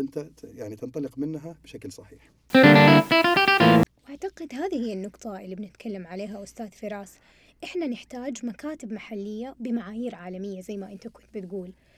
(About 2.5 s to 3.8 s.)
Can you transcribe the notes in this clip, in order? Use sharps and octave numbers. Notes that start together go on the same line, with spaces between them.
C4
D3 G3 A#3 D4
D4
E4
E4
F4
G4
G4
A2 E3 A#3 F4